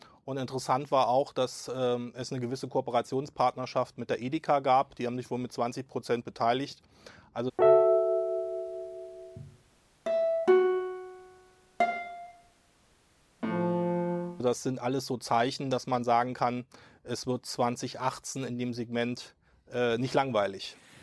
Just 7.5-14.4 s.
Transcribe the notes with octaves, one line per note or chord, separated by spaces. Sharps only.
F#4 A4 E5
E5
F#4
F5
A2 F3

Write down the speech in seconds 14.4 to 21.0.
das sind alles so Zeichen, dass man sagen kann, es wird 2018 in dem Segment äh, nicht langweilig.